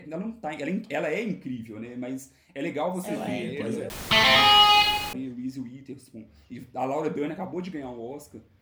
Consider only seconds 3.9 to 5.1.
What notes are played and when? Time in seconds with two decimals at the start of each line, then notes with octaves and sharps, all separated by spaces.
4.12 A3
4.24 C4
4.36 G#4